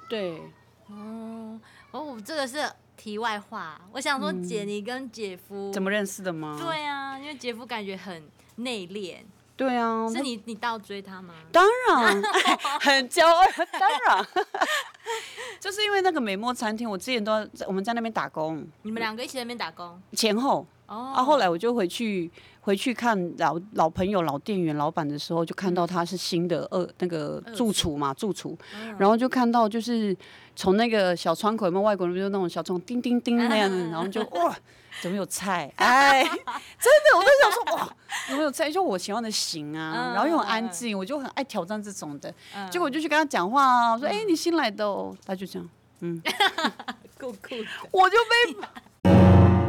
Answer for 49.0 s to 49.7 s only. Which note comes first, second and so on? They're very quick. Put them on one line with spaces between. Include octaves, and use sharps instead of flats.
F#2 E3 A#2 D3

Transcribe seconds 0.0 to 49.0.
对。哦，哦，这个是题外话。我想说，姐，你跟姐夫怎么认识的吗？对啊，因为姐夫感觉很内敛。对啊。是你你倒追他吗？当然，很骄傲。当然。就是因为那个美墨餐厅，我之前都在我们在那边打工。你们两个一起在那边打工？前后哦啊，后来我就回去回去看老老朋友、老店员、老板的时候，就看到他是新的二那个住厨嘛，住厨，嗯然后就看到就是从那个小窗口，有没有外国人就那种小窗叮叮叮那样的，然后就 哇，怎么有菜？哎，真的，我都想说哇，怎么有菜？就我喜欢的型啊，嗯然后又很安静，我就很爱挑战这种的。嗯。结果我就去跟他讲话啊，我说哎，你新来的哦，他就这样，酷酷的，我就被